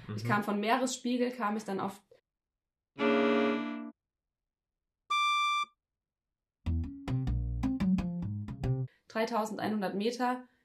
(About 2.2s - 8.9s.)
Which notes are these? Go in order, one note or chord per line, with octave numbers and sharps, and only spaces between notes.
C#3 A#3 D4 E4
D6
E2
C#4
C3
A#1
C4
F#3
F3
G#2
C#3
C3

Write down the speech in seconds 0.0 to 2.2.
Ich Mhm. kam von Meeresspiegel, kam ich dann auf